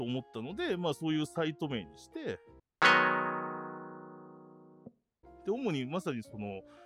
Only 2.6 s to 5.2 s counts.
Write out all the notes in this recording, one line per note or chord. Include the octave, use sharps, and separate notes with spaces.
D#3 F#3 G#3 B3 C#5 D#5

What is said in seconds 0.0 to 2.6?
と思ったので、まあ、そういうサイト名にして